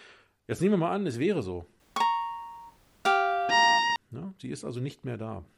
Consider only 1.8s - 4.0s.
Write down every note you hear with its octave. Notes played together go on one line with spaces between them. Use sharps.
A#5 C#6
G4 F5
A#5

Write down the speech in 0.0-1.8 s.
Jetzt nehmen wir mal an, es wäre so.